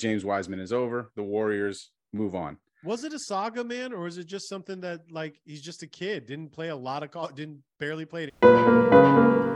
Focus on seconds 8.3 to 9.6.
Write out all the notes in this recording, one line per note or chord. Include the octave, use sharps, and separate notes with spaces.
A#2 B4
A#3
C#3 B4
A#3